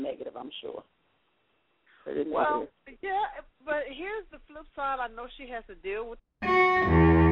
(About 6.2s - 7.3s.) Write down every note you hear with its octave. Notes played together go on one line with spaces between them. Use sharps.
F#4
E2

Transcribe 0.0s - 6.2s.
negative. I'm sure. Well, yeah, but here's the flip side. I know she has to deal with